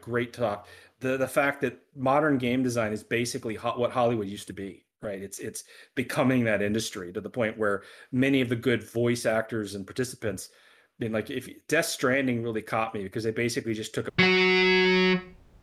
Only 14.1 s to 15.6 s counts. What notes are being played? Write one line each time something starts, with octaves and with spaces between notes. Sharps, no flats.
F#3 F#4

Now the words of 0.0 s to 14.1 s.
Great talk. The the fact that modern game design is basically ho- what Hollywood used to be. Right. It's it's becoming that industry to the point where many of the good voice actors and participants. I mean, like if Death Stranding really caught me because they basically just took a